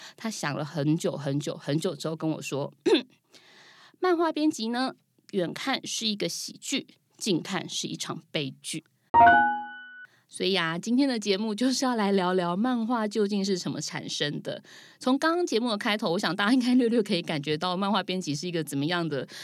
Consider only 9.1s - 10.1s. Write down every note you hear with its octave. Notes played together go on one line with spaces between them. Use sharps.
A#5
F5
F#6
G#5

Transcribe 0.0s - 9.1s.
她想了很久很久很久之后跟我说，漫画编辑呢，远看是一个喜剧，近看是一场悲剧。